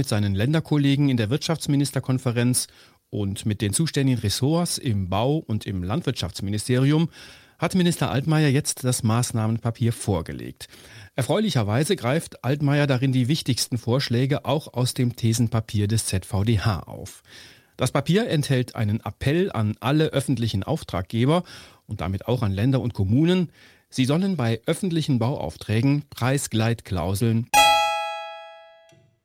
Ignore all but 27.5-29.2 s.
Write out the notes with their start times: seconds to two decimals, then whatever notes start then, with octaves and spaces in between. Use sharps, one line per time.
27.54 E5 G#5